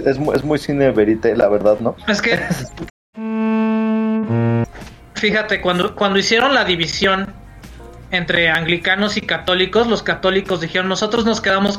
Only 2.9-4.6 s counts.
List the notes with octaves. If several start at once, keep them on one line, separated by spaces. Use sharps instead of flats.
A3
A#2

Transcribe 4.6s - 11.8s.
fíjate, cuando, cuando hicieron la división entre anglicanos y católicos, los católicos dijeron, nosotros nos quedamos